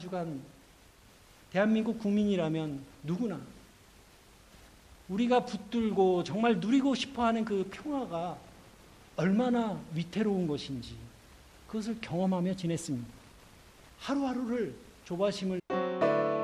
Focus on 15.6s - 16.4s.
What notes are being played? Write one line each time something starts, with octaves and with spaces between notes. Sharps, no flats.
F#3 C4 F#4
D3 A3 E4 B4 D5